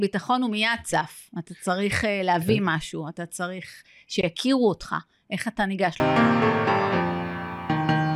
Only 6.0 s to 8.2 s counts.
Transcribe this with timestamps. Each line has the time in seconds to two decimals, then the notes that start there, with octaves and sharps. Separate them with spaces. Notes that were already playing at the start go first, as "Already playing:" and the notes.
Already playing: G2 C3 D#3 C4 D#4
6.16 A#2 A#3
6.42 A2 A3
6.67 G2 G3
6.92 F2 F3
7.70 D#3
7.89 D#3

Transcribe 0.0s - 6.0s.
ביטחון הוא מיד צף. אתה צריך להביא כן. משהו, אתה צריך שיכירו אותך. איך אתה ניגש